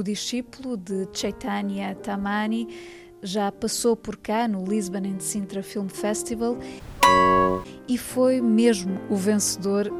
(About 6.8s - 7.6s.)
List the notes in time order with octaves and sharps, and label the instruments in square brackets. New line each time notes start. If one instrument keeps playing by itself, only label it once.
[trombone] F#2 [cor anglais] C#5 [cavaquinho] B5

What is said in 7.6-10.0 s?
e foi mesmo o vencedor